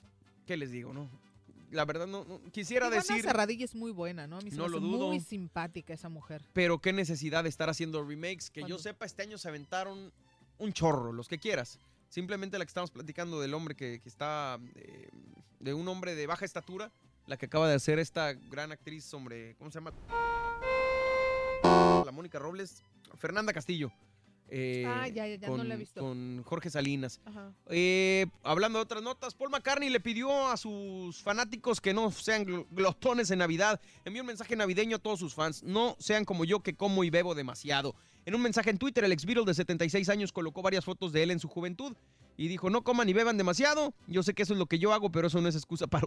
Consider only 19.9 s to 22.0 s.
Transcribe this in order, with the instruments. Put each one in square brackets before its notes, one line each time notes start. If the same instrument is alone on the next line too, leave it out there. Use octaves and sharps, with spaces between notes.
[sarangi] A#4
C5
[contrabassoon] F2 [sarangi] F#4